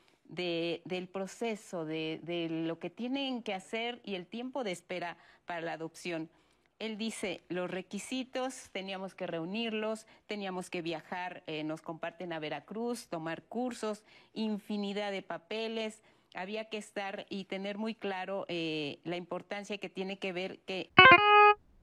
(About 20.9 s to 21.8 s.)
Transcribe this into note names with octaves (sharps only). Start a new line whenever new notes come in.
F#4
C5
F4
G#4